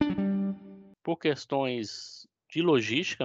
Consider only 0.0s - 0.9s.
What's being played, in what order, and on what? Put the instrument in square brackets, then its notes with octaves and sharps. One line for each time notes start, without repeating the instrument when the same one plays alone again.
[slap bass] D4
F#3
G3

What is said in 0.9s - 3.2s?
por questões de logística